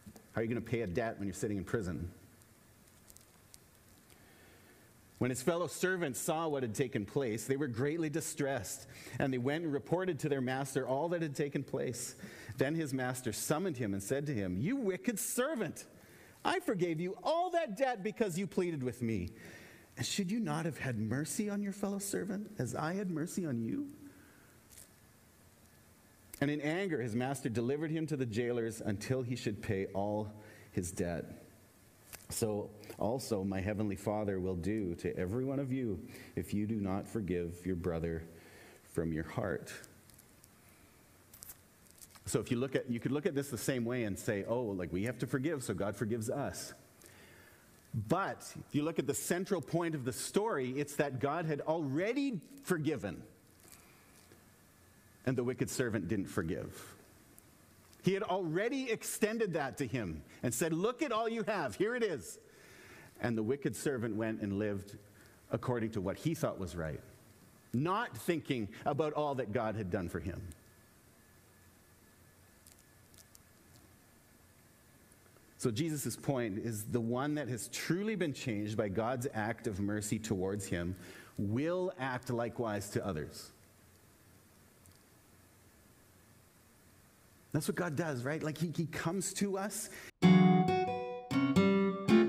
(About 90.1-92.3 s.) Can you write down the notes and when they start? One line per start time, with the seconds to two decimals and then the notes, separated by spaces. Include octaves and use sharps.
90.22 D3 E3 F#3 G#3 F#4 F5
90.68 F#4
90.87 B4
91.31 C3 C#4
91.56 G3
92.08 G#3 A3 C4 F4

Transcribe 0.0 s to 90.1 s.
How are you going to pay a debt when you're sitting in prison? When his fellow servants saw what had taken place, they were greatly distressed, and they went and reported to their master all that had taken place. Then his master summoned him and said to him, You wicked servant, I forgave you all that debt because you pleaded with me. Should you not have had mercy on your fellow servant as I had mercy on you? And in anger, his master delivered him to the jailers until he should pay all his debt. So also my heavenly Father will do to every one of you if you do not forgive your brother from your heart. So if you look at you could look at this the same way and say, "Oh, like we have to forgive so God forgives us." But if you look at the central point of the story, it's that God had already forgiven. And the wicked servant didn't forgive. He had already extended that to him and said, Look at all you have, here it is. And the wicked servant went and lived according to what he thought was right, not thinking about all that God had done for him. So, Jesus' point is the one that has truly been changed by God's act of mercy towards him will act likewise to others. That's what God does, right? Like he, he comes to us,